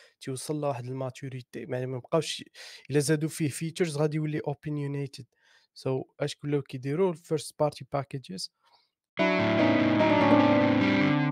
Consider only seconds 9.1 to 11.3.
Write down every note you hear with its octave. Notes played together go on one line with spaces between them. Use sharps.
F#3 D4 E4
A2
B3 C#4 D#4
A2
F#3 D#4
D4
A2 C#4
C4 D4
B3
A2
G3
D3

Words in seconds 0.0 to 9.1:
تيوصل لواحد ال maturity يعني ما بقاوش إلا زادوا فيه features غادي يولي opinionated so اش كلاو كيديروا ال first party packages